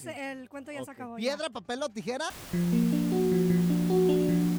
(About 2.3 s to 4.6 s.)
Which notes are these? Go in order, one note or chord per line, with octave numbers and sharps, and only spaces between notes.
F3
A#3
D4
F#4
F3
F3
D4
F#4
D4
F3